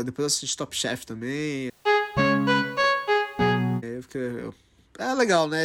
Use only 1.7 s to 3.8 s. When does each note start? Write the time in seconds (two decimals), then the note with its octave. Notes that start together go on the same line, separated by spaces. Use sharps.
1.86 G#4
2.17 C#3 G#3 C#4 C#5
2.47 B4
2.77 C#5
3.08 G#4
3.39 B2 F#3 B3 G#4